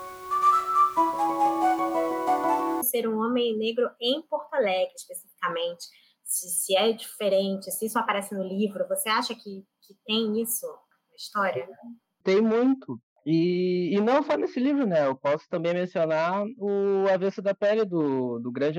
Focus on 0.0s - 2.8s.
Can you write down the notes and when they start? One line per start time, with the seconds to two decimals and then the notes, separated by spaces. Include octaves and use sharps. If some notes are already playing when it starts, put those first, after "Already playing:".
Already playing: F#4 C#5
0.31 D6
0.41 D6
0.52 E6
0.75 D6
0.96 E4 B5
1.13 C#5
1.19 G#5
1.29 C#5
1.40 G#5
1.45 D5
1.62 D5 F#5
1.79 C#5
1.94 B4 E5
2.11 F#4
2.27 D4 F#5
2.43 E4
2.49 A5
2.59 F#4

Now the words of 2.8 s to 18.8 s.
ser um homem negro em Porto Alegre, especificamente se, se é diferente, se isso aparece no livro, você acha que, que tem isso na história? Tem muito. E, e não só nesse livro, né? Eu posso também mencionar o Avesso da Pele do, do grande.